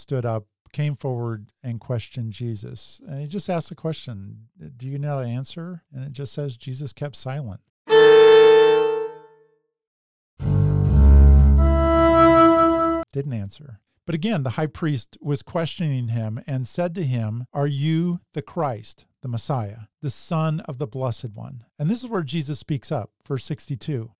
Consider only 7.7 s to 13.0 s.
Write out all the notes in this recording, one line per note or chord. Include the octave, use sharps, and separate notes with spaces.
D#3 A4
G1
C#2
E4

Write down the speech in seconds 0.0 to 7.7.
stood up came forward and questioned Jesus. And he just asked a question Do you know to answer? And it just says Jesus kept silent,